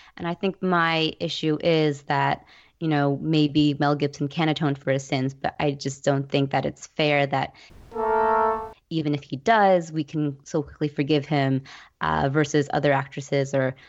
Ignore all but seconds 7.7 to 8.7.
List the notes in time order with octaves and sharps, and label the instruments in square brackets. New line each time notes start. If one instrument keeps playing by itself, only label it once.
[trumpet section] A3 A#3 A#4 [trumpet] A4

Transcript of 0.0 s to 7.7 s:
And I think my issue is that, you know, maybe Mel Gibson can atone for his sins, but I just don't think that it's fair that